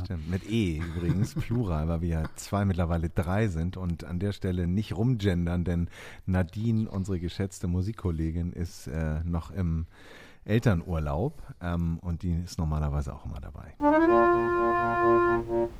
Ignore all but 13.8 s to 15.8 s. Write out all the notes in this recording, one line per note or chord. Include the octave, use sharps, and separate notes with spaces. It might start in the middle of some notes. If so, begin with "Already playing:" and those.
D4
D#4
E4
A#2 F4
A#2
A#2
A#2
A#2
A#2
A#2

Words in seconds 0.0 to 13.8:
Stimmt. Mit E übrigens, Plural, weil wir ja zwei, mittlerweile drei sind und an der Stelle nicht rumgendern, denn Nadine, unsere geschätzte Musikkollegin, ist äh, noch im Elternurlaub ähm, und die ist normalerweise auch immer dabei.